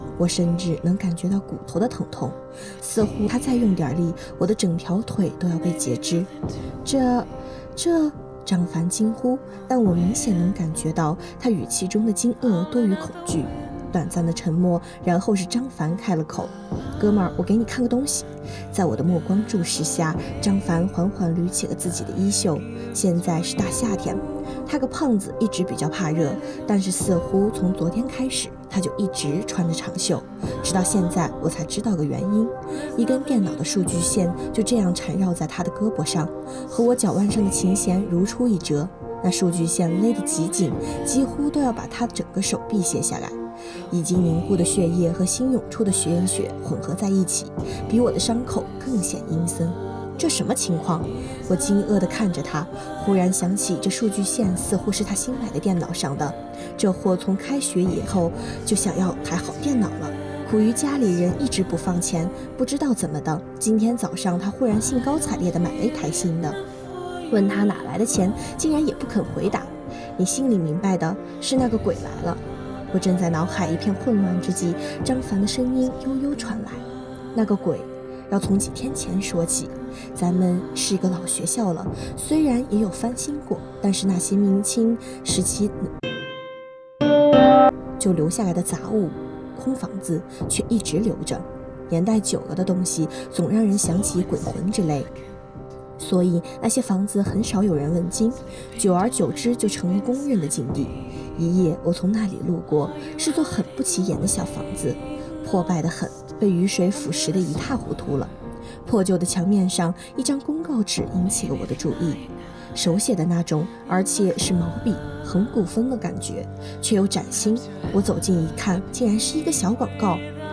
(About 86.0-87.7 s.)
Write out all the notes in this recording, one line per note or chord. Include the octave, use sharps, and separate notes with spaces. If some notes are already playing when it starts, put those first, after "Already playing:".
C5
D4
C4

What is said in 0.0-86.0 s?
我甚至能感觉到骨头的疼痛，似乎他再用点力，我的整条腿都要被截肢。这，这，张凡惊呼，但我明显能感觉到他语气中的惊愕多于恐惧。短暂的沉默，然后是张凡开了口：“哥们儿，我给你看个东西。”在我的目光注视下，张凡缓缓捋起了自己的衣袖。现在是大夏天，他个胖子一直比较怕热，但是似乎从昨天开始，他就一直穿着长袖。直到现在，我才知道个原因：一根电脑的数据线就这样缠绕在他的胳膊上，和我脚腕上的琴弦如出一辙。那数据线勒得极紧，几乎都要把他整个手臂卸下来。已经凝固的血液和新涌出的血血混合在一起，比我的伤口更显阴森。这什么情况？我惊愕地看着他，忽然想起这数据线似乎是他新买的电脑上的。这货从开学以后就想要台好电脑了，苦于家里人一直不放钱，不知道怎么的，今天早上他忽然兴高采烈地买了一台新的。问他哪来的钱，竟然也不肯回答。你心里明白的，是那个鬼来了。我正在脑海一片混乱之际，张凡的声音悠悠传来：“那个鬼，要从几天前说起。咱们是一个老学校了，虽然也有翻新过，但是那些明清时期